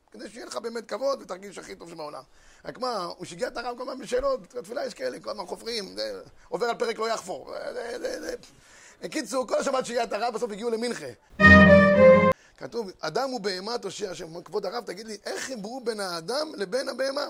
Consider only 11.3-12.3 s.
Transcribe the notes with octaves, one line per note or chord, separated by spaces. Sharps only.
F2 D#3 G3 D#5
D5
G2 F3 G#3 C5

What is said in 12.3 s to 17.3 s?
כתוב, אדם הוא בהמה תושיע השם. כבוד הרב, תגיד לי, איך חיברו בין האדם לבין הבהמה?